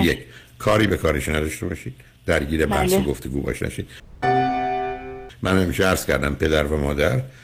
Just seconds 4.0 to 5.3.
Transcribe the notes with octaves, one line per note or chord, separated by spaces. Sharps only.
C3 F#5 A6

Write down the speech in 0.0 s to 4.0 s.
یک کاری به کارش نداشته باشید. درگیر بحث و بله. گفتگو باش نشید.